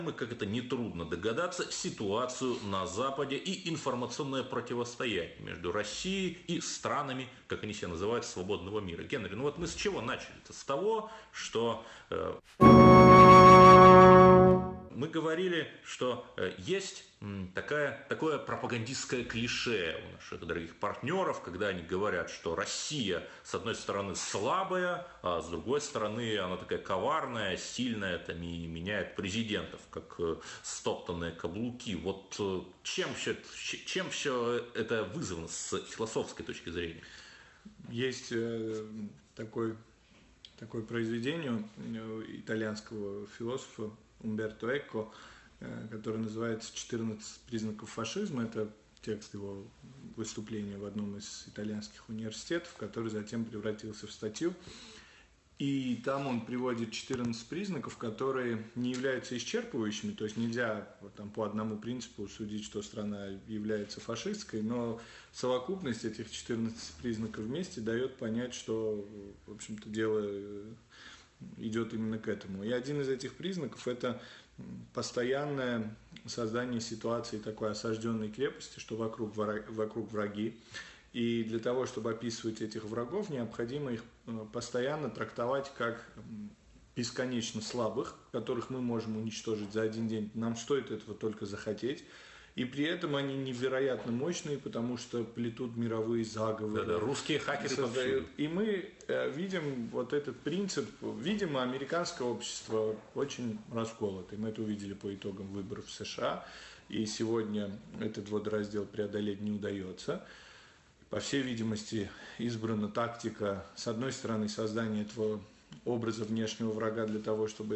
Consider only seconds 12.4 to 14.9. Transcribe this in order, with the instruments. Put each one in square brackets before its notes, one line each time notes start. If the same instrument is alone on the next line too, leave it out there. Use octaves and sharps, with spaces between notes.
[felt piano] F1 D#2 [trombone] F#3 [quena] C#6